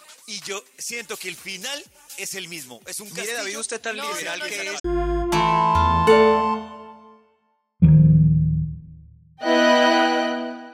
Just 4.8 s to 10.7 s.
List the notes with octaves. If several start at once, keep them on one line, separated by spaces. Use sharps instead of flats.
G#1 F4
E3 A3 E4 A5 C6
E2 F4
A3 A4 D5 F5 F#5
D1 D2 D#3 F3
B3 E4 D#5 G5 F#6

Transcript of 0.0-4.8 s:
y yo siento que el final es el mismo. Es un Mire, castillo. David, usted tan No, no, liberal no, yo que no es.